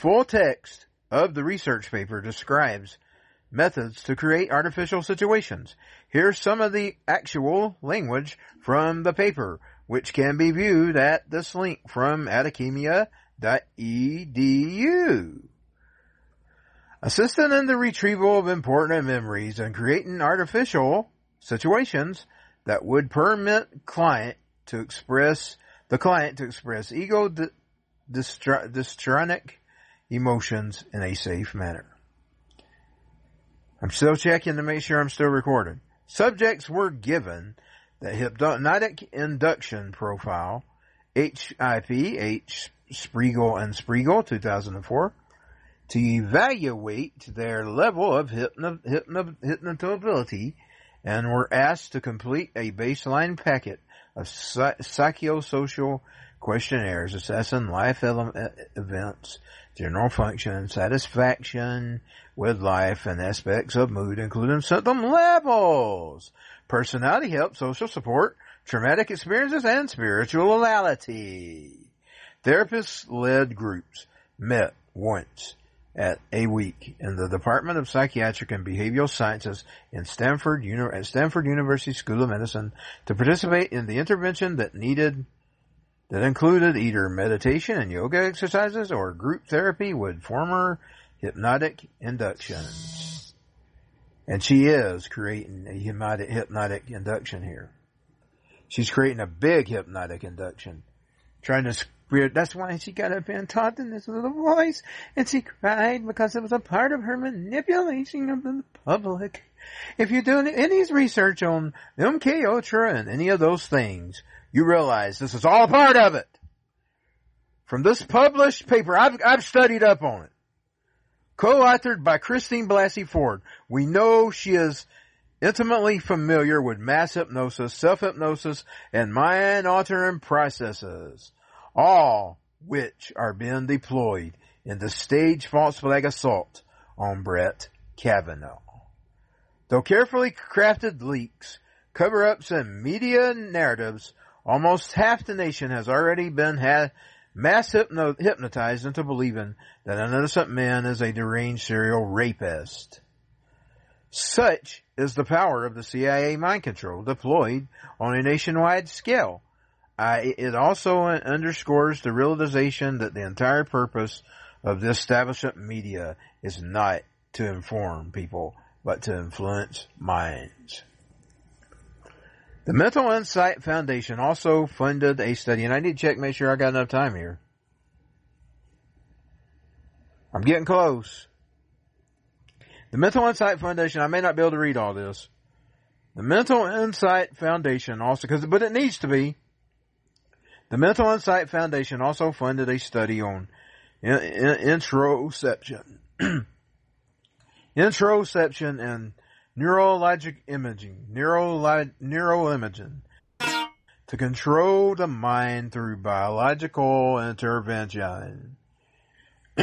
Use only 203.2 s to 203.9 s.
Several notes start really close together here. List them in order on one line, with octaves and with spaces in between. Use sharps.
A#3 A#4 D#4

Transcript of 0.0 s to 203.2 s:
full text of the research paper describes methods to create artificial situations. Here's some of the actual language from the paper, which can be viewed at this link from academia.edu. Assisting in the retrieval of important memories and creating artificial situations that would permit client to express the client to express ego dystonic emotions in a safe manner. I'm still checking to make sure I'm still recording. Subjects were given the hypnotic induction profile, HIP, H. Spiegel and Spiegel, 2004, to evaluate their level of hypno, hypno, hypnotability and were asked to complete a baseline packet of psychosocial questionnaires assessing life events, general function, satisfaction with life, and aspects of mood, including symptom levels, personality help, social support, traumatic experiences, and spirituality. Therapist-led groups met once at a week in the Department of Psychiatric and Behavioral Sciences in Stanford, at Stanford University School of Medicine to participate in the intervention that needed that included either meditation and yoga exercises or group therapy with former hypnotic inductions. And she is creating a hypnotic, induction here. She's creating a big hypnotic induction. Trying to spirit, that's why she got up and talked in this little voice and she cried because it was a part of her manipulation of the public. If you're doing any research on MK Ultra and any of those things, you realize this is all part of it. From this published paper, I've, I've studied up on it. Co-authored by Christine Blasey Ford. We know she is intimately familiar with mass hypnosis, self-hypnosis, and mind altering processes, all which are being deployed in the stage false flag assault on Brett Kavanaugh. Though carefully crafted leaks, cover-ups, and media narratives Almost half the nation has already been ha- mass hypno- hypnotized into believing that an innocent man is a deranged serial rapist. Such is the power of the CIA mind control deployed on a nationwide scale. Uh, it also underscores the realization that the entire purpose of the establishment media is not to inform people, but to influence minds. The Mental Insight Foundation also funded a study, and I need to check, make sure I got enough time here. I'm getting close. The Mental Insight Foundation, I may not be able to read all this. The Mental Insight Foundation also, cause, but it needs to be. The Mental Insight Foundation also funded a study on in, in, introception. introception and neurologic imaging, neurolo- neuroimaging,